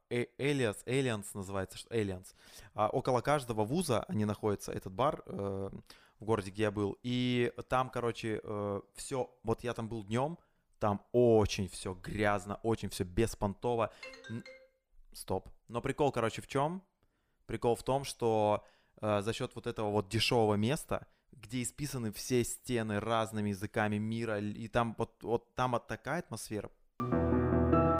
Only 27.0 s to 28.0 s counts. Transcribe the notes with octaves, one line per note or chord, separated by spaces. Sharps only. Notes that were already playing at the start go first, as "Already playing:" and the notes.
Already playing: B2 D6
E2
B2
E2
E3 E6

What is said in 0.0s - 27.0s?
э- Alias, Aliens называется, что Aliens. А около каждого вуза они находятся, этот бар э, в городе, где я был. И там, короче, все, вот я там был днем, там очень все грязно, очень все беспонтово. Стоп. Но прикол, короче, в чем? Прикол в том, что э, за счет вот этого вот дешевого места, где исписаны все стены разными языками мира, и там вот, вот там вот такая атмосфера